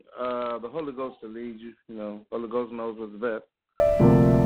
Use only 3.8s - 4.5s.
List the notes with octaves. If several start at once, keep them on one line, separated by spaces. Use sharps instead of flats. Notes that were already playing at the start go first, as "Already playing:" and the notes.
Already playing: D5 E5
D2 C3 F3 A#3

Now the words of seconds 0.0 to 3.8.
uh, the Holy Ghost to lead you. You know, the Holy Ghost knows what's best,